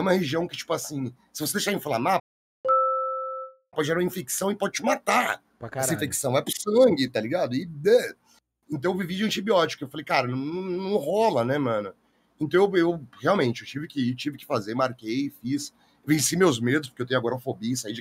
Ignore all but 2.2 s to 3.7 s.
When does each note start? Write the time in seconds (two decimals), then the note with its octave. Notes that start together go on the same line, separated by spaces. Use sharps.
2.65 C5 E6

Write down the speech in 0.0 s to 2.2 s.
é uma região que, tipo assim, se você deixar inflamar,